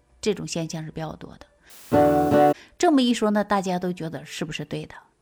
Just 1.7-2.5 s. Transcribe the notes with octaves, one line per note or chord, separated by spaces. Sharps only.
E2 D3 B3 D4 F#4
D3 B3 D4 F#4